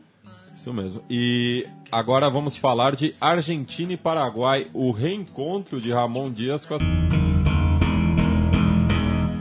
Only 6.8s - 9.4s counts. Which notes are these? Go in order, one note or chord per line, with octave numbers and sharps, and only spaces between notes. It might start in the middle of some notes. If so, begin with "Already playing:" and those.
Already playing: F#1 E2 D#3
F#1 E2 D#3
F#1 E2 D#3
E1 E2 D#3 G#3
E1 E2 D#3 G#3
E1 E2 D#3 G#3
E1 E2 D#3 G#3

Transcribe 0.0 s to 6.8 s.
Isso mesmo. E agora vamos falar de Argentina e Paraguai, o reencontro de Ramon Dias com a